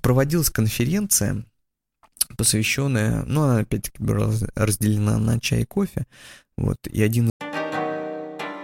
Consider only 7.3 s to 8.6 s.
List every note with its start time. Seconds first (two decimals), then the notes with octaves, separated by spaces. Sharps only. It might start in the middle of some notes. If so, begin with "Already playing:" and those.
7.41 D4
7.53 C#4 D#4 G4 A#4
7.72 D#3 F#3 B3 G4
8.39 G3 D4 E4 F4